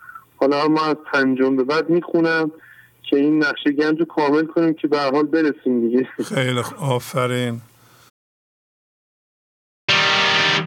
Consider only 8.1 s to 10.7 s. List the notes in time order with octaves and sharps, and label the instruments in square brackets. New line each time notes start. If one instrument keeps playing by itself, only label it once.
[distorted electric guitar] D#3 G3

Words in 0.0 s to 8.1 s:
حالا ما از پنجم به بعد می‌خونم که این نقشه گنج رو کامل کنیم که به حال برسیم دیگه. خیلی آفرین.